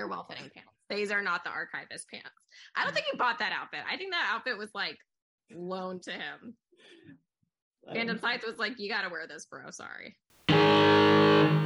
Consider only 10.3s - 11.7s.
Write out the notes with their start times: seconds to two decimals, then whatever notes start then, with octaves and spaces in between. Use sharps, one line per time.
10.50 D#3 G#4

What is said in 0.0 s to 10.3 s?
They're well fitting pants. These are not the archivist pants. I don't think he bought that outfit. I think that outfit was like loaned to him. Phantom Scythe was like, you gotta wear this, bro. Sorry.